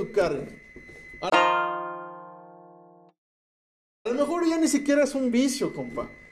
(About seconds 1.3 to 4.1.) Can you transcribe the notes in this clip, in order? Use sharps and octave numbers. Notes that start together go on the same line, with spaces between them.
D#3 F3 F4 A#5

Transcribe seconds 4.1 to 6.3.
lo mejor ya ni siquiera es un vicio, compa.